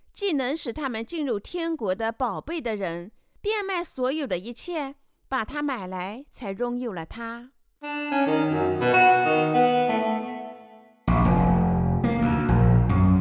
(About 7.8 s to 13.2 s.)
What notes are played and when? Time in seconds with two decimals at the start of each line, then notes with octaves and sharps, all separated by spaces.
7.83 D4
8.12 C#4
8.27 D#3
8.50 F#2
8.81 B2
8.94 F#4
9.25 D#3
9.53 B3
9.88 A3
11.07 A#1
11.25 F1
12.04 A#3
12.21 D2
12.49 A#1
12.89 F#2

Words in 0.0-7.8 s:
既能使他们进入天国的宝贝的人，变卖所有的一切，把它买来，才拥有了它。